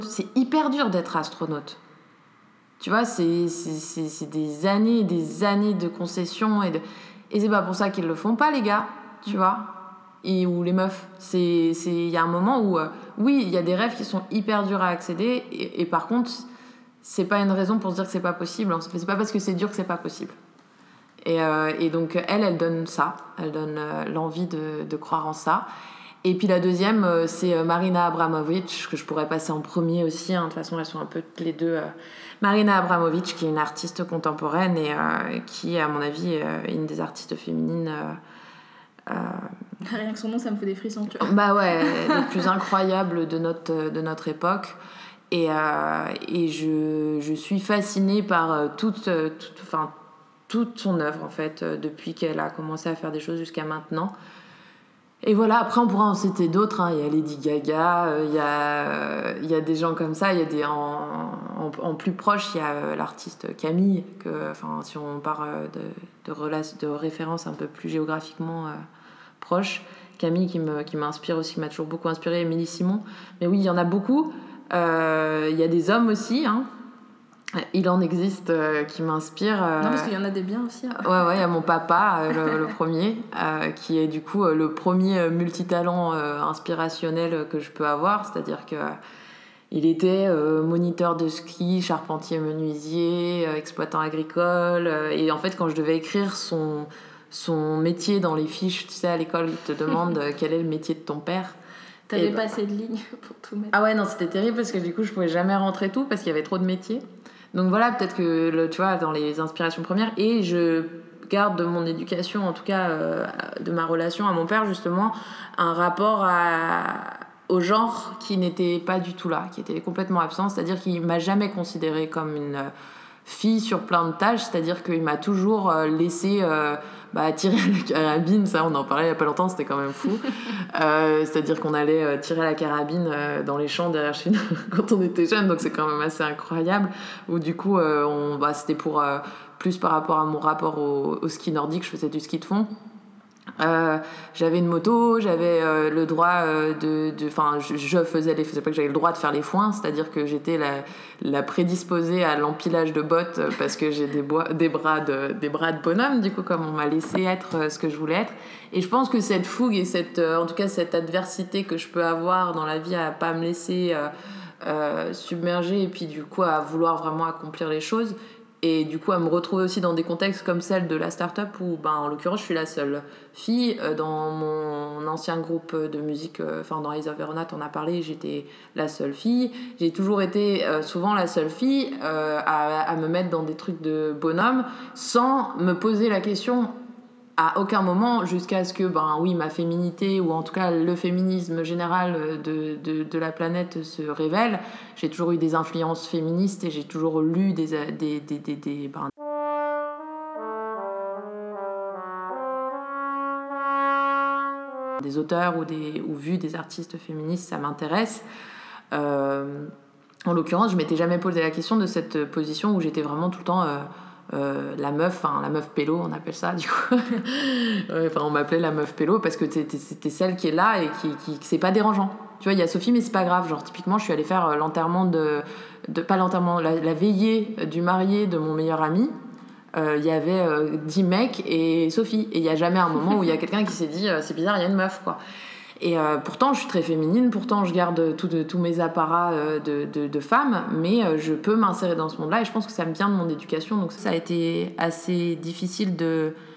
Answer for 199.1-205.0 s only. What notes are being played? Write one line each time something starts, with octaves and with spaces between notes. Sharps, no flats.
D4
D#4
A3
G3
G#3
G3
F#3
C4
C#4
C#4
C4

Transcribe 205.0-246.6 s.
des auteurs ou, des, ou vu des artistes féministes, ça m'intéresse. Euh, en l'occurrence, je m'étais jamais posé la question de cette position où j'étais vraiment tout le temps... Euh, euh, la meuf, enfin la meuf pélo, on appelle ça du coup. enfin, on m'appelait la meuf pélo parce que c'était celle qui est là et qui, qui c'est pas dérangeant. Tu vois, il y a Sophie, mais c'est pas grave. Genre, typiquement, je suis allée faire euh, l'enterrement de, de. Pas l'enterrement, la, veillée du marié de mon meilleur ami. Euh, il y avait 10 mecs et Sophie. Et il y a jamais un moment où il y a quelqu'un qui s'est dit c'est bizarre, il y a une meuf, quoi. Et pourtant, je suis très féminine, pourtant, je garde tous mes apparats de, de, de, femme, mais je peux m'insérer dans ce monde-là et je pense que ça me vient de mon éducation. Donc, ça a été assez difficile de